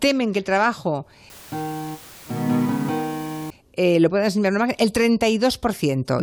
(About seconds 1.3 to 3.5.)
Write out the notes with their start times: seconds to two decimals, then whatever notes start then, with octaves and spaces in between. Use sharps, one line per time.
1.52 D#3
2.29 B2 D#3 G#3 B3
2.49 B2
2.69 C#3
2.88 D#3